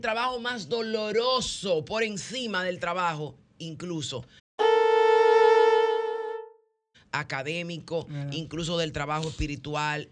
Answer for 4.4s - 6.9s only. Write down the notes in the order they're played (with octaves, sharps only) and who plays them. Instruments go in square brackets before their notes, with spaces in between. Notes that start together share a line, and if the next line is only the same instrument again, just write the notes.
[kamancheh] A4 A#4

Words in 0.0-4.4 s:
trabajo más doloroso por encima del trabajo, incluso